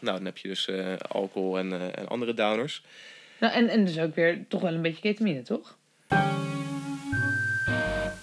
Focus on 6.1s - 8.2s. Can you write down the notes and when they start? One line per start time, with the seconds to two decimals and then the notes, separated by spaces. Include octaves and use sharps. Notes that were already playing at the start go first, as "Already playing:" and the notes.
6.12 D3 E3 G3 C#4 G4 G5
7.12 G#2 B2 G6
7.68 A2 F#3 A#3 B3 D#4
7.86 G1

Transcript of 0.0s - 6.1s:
Nou, dan heb je dus eh, alcohol en, eh, en andere downers. Nou, en, en dus ook weer toch wel een beetje ketamine, toch?